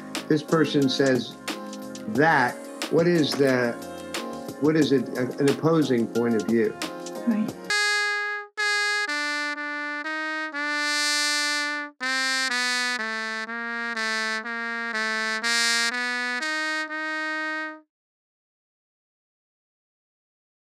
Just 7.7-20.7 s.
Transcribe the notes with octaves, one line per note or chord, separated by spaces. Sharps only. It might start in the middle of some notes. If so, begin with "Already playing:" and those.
Already playing: G#4
G#4
D4
D4
D#4
D4
C4
B3
A3
A#3
A3
A#3
A3
A#3
B3
D#4
D#4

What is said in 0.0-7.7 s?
this person says that. What is the what is it an opposing point of view? right.